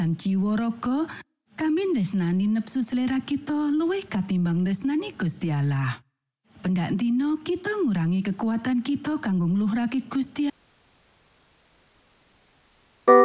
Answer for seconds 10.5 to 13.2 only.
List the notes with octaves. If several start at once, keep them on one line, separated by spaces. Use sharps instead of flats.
B3 G4 D6 A#6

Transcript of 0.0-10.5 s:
lan jiwa raga kami nresnani nepsu selera kita luwih katimbang nresnani Gusti Allah. Pendak dina kita ngurangi kekuatan kita kanggo ngluhurake Gusti